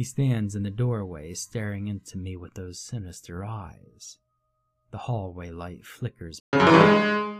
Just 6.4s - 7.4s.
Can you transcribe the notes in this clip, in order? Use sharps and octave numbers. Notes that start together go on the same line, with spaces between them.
C#3
F#2
E3
G2
G#3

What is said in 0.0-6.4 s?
stands in the doorway staring into me with those sinister eyes. The hallway light flickers